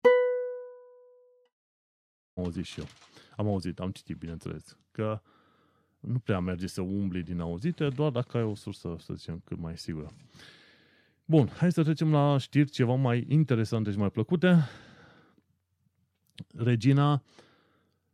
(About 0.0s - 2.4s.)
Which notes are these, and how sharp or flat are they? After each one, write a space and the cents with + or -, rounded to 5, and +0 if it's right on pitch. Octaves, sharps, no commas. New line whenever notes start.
B4 +5